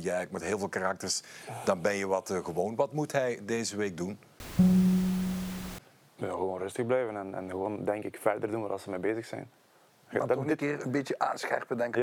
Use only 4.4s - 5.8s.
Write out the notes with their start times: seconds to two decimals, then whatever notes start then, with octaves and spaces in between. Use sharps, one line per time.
4.59 F#3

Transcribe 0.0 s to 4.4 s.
Jij met heel veel karakters. Dan ben je wat gewoon. Wat moet hij deze week doen?